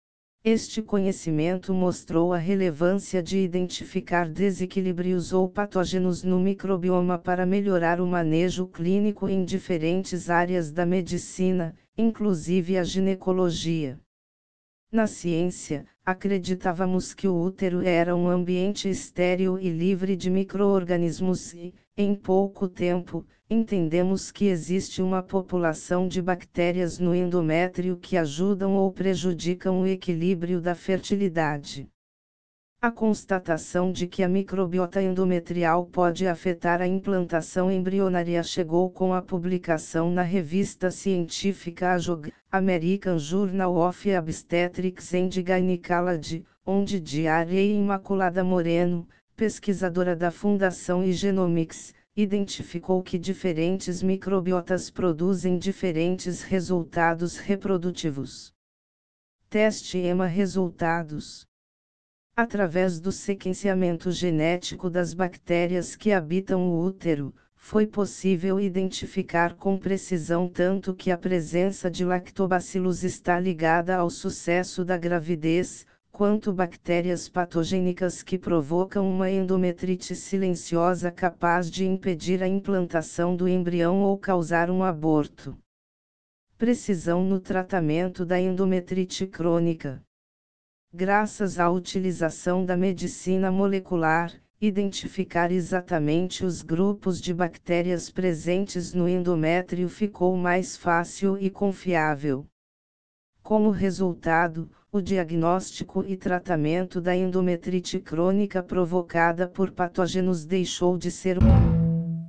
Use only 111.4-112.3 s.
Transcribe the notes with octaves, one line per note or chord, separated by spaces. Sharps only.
A2
E2
E3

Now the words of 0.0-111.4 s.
Este conhecimento mostrou a relevância de identificar desequilíbrios ou patógenos no microbioma para melhorar o manejo clínico em diferentes áreas da medicina, inclusive a ginecologia. Na ciência, acreditávamos que o útero era um ambiente estéril e livre de microorganismos e, em pouco tempo, entendemos que existe uma população de bactérias no endométrio que ajudam ou prejudicam o equilíbrio da fertilidade. A constatação de que a microbiota endometrial pode afetar a implantação embrionária chegou com a publicação na revista científica AJOG, American Journal of Obstetrics and Gynecology, onde Diária Imaculada Moreno, pesquisadora da Fundação Igenomics, identificou que diferentes microbiotas produzem diferentes resultados reprodutivos. Teste EMA Resultados Através do sequenciamento genético das bactérias que habitam o útero, foi possível identificar com precisão tanto que a presença de lactobacilos está ligada ao sucesso da gravidez, quanto bactérias patogênicas que provocam uma endometrite silenciosa capaz de impedir a implantação do embrião ou causar um aborto. Precisão no tratamento da endometrite crônica graças à utilização da medicina molecular, identificar exatamente os grupos de bactérias presentes no endométrio ficou mais fácil e confiável. Como resultado, o diagnóstico e tratamento da endometrite crônica provocada por patógenos deixou de ser